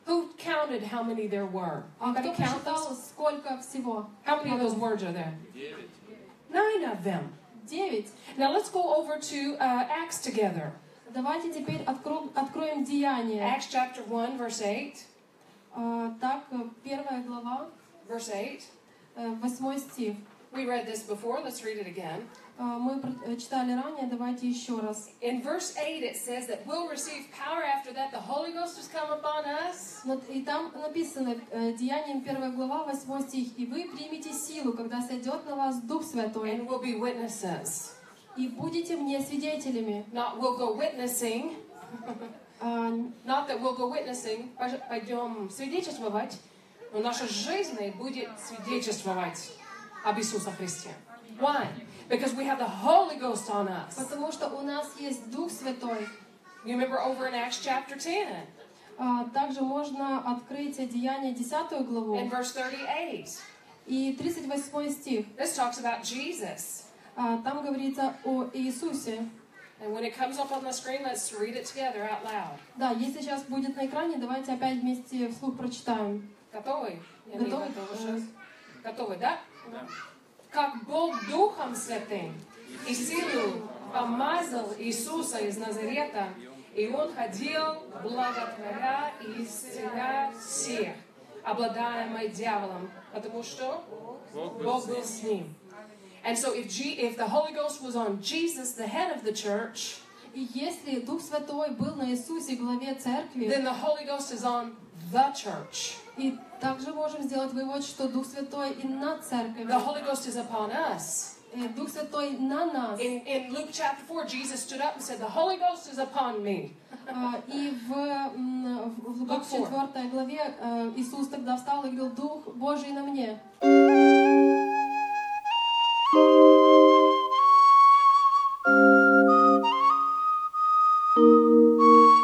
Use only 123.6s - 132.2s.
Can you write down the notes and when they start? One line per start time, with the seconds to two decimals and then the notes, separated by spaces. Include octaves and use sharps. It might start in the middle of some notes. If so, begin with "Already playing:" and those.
123.62 C#4 G4 C#5 F5
123.88 G#5
123.94 G5
124.25 G#5
125.44 G#5
125.51 A#5
126.06 C#6
126.13 D#4 G4 C5 D#5 C6
127.30 C6
127.39 C#6
128.65 G#3 C#4 G4 C5 F5 F6
129.28 D#6
129.63 A#5
129.72 C6
129.81 C#6
129.90 D#6
130.54 D#6
131.16 A#3 D#4 A#4
131.79 C#6